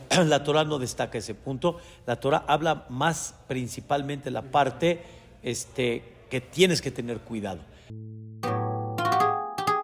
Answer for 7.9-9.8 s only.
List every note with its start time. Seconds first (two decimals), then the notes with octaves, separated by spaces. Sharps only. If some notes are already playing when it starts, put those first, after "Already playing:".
Already playing: A2
8.43 A2 F#3 B3 G4
8.98 F4
9.05 F#4
9.12 G4
9.20 G#4
9.58 G4
9.67 G#4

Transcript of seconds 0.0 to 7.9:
La Torah no destaca ese punto. La Torah habla más principalmente la parte este, que tienes que tener cuidado.